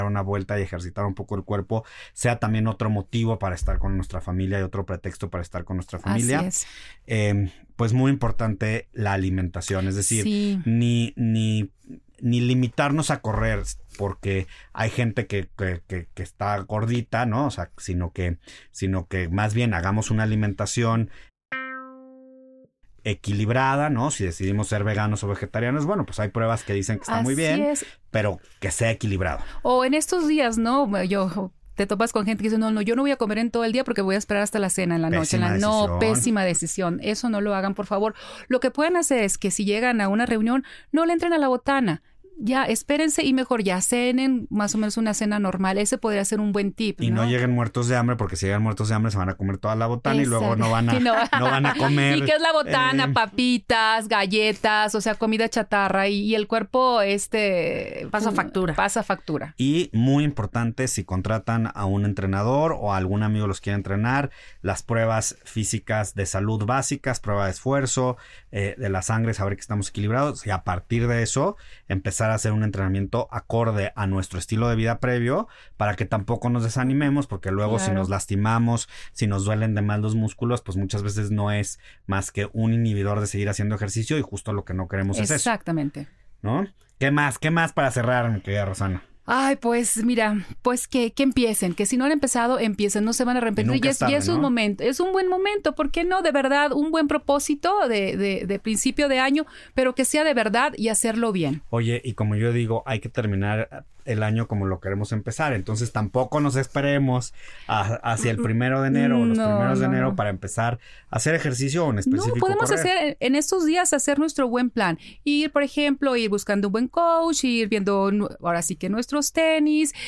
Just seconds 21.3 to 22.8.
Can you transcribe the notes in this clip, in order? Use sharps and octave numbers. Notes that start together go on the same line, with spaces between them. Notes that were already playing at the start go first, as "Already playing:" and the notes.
C4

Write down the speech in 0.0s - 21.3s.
una vuelta y ejercitar un poco el cuerpo sea también otro motivo para estar con nuestra familia y otro pretexto para estar con nuestra familia. Así es. Eh, pues muy importante la alimentación, es decir, ni, ni ni limitarnos a correr porque hay gente que, que, está gordita, ¿no? O sea, sino que, sino que más bien hagamos una alimentación